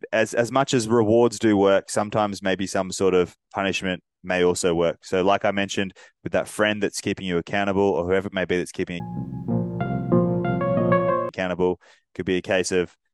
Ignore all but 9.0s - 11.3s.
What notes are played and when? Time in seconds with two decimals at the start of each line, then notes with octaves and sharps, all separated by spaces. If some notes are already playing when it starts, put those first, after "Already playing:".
Already playing: C2 A#2 F3 G#5
9.17 C2
9.48 A#2 F3
9.81 C2 F5
10.12 A#2 F3
10.44 C2 F5
10.61 C#5
10.77 A#2 D#5
10.81 F3
10.92 C#5
11.08 C5